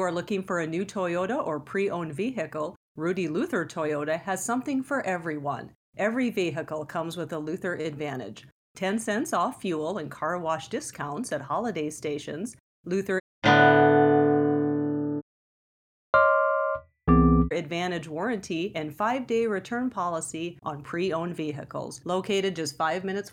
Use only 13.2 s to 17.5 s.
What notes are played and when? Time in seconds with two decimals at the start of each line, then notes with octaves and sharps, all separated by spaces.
13.44 A2 D3 B3
16.14 C#5 D#5 C6 D6 F6
17.08 C2 E3 B3 C4 G#4 D6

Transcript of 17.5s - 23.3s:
Advantage warranty, and five day return policy on pre owned vehicles. Located just five minutes